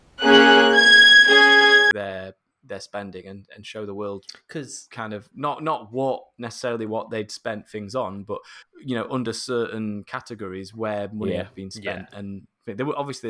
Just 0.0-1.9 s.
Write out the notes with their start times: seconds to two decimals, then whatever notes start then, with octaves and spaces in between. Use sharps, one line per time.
0.22 A#3 C#4 G#4 F#6
0.75 G#6
1.28 C#4 G#4 G#6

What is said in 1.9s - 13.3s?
their their spending and, and show the world Because kind of not not what necessarily what they'd spent things on, but you know under certain categories where money Yeah. had been spent, and they were obviously